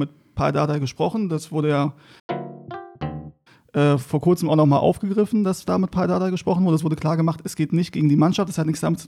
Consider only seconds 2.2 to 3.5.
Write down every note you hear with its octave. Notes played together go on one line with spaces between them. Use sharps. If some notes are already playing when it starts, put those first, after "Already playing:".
D3 F#3 A#3 E4 F4 B4
F4 G4
D#2 D3 C4